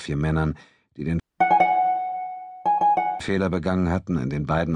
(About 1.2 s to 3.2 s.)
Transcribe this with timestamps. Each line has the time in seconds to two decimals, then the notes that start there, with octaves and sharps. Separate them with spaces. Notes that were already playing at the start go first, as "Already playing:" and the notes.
1.40 F#5
1.51 G#5
1.60 F#5
2.65 G#5
2.81 G#5
2.97 F#5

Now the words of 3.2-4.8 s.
Fehler begangen hatten, in den beiden